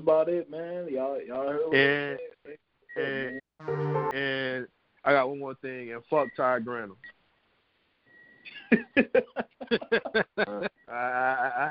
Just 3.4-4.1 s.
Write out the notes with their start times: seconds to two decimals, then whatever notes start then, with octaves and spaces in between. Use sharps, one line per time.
3.60 D#3
3.68 D3 G4 A#4
3.94 A4 C5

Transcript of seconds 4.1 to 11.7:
and I got one more thing. And fuck Ty Grantham. I, I I